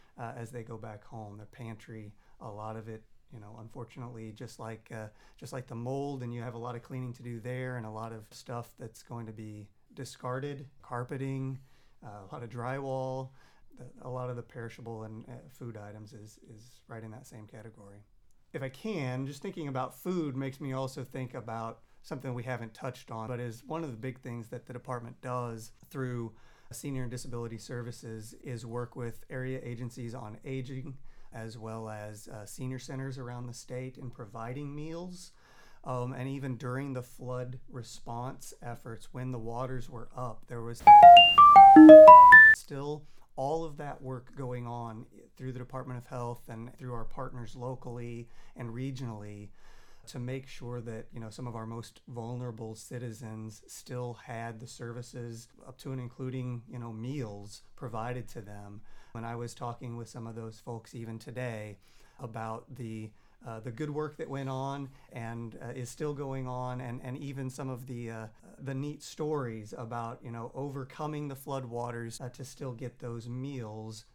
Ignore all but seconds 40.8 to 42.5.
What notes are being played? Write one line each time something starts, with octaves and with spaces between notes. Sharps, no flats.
G#5
F5
F7
D6
G5
D#4
D#5
B5
A6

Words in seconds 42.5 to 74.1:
still all of that work going on through the Department of Health and through our partners locally and regionally to make sure that you know some of our most vulnerable citizens still had the services up to and including you know meals provided to them when i was talking with some of those folks even today about the uh, the good work that went on and uh, is still going on, and, and even some of the uh, the neat stories about you know overcoming the floodwaters uh, to still get those meals